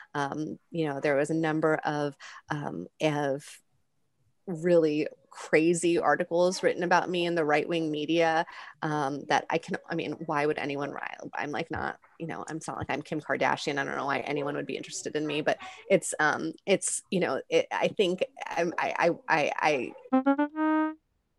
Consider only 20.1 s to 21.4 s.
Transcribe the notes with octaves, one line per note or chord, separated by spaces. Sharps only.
C4
C#4
D4
D#4